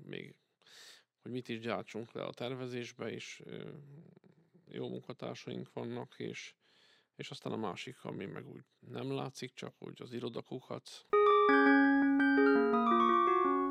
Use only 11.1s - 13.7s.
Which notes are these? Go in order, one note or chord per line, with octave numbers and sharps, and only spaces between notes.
G#4 D#6
G#4 D6
C#4 G6 G#6
C#4 G#6
C#4
C#4
C#4 G6
G#4
F6
A#3
A#3 D#6
D6
F4
C#6
F4 D6
F#4 C#6
C#4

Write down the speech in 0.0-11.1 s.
még hogy mit is gyártsunk le a tervezésbe, és jó munkatársaink vannak, és, és aztán a másik, ami meg úgy nem látszik, csak úgy az irodakukat